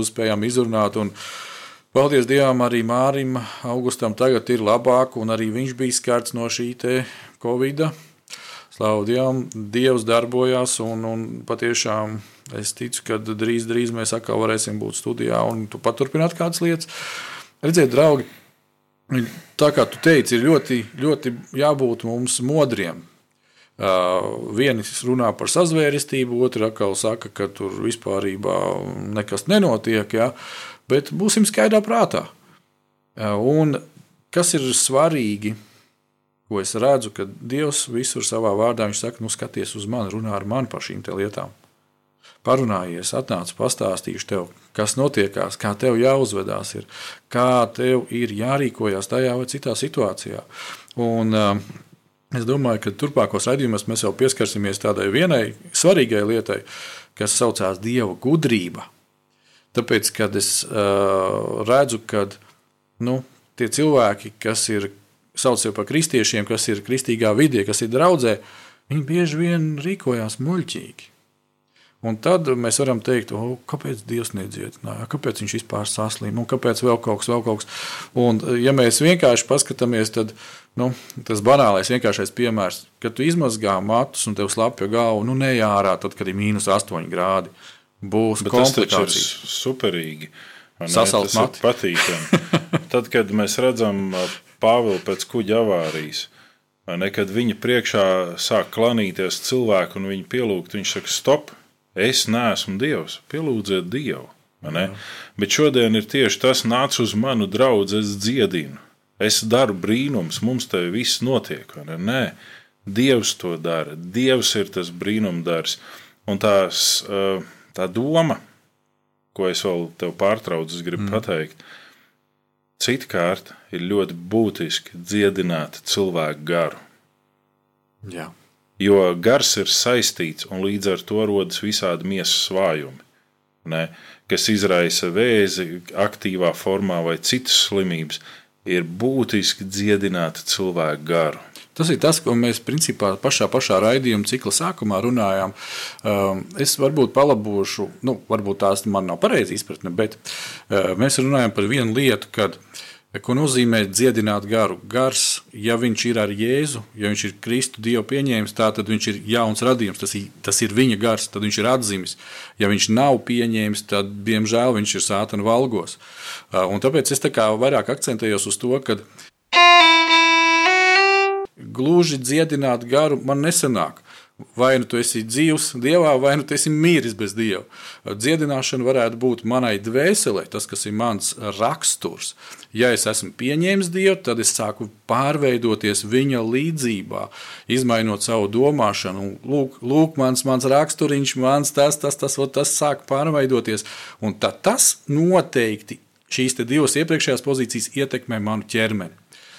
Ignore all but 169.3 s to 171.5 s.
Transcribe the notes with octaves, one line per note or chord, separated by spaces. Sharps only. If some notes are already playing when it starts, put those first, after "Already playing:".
F4
E4
E4
F#4
G4